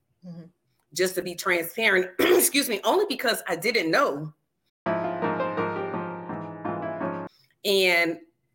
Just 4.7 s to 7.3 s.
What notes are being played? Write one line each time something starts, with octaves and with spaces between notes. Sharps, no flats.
G#2 F3 E4
F4
G#2 F3 A#4
C5
G#2 F3 A#4
G4
G#2 F3
G#2 E3
G#2 E3 F4
E4
G#2 F3 C#4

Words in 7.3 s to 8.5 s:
And